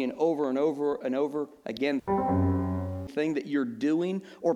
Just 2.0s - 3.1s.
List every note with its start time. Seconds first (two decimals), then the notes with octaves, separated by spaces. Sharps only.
2.08 G3
2.18 C4
2.28 F#2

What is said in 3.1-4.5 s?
thing that you're doing or